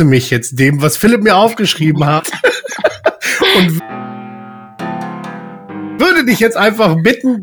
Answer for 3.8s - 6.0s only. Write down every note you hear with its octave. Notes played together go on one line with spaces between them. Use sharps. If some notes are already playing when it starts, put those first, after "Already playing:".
Already playing: A2
B2 G#3 C#4
A2 C#3 F3 G#3 B3
G#2
G2
G#2 D#3 G3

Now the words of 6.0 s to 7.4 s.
würde dich jetzt einfach bitten,